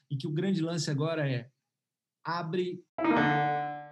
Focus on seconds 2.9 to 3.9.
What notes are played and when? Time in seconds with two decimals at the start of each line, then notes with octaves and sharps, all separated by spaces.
2.98 E4
3.04 D#4
3.10 A#3
3.16 D3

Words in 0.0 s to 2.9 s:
e que o grande lance agora é abre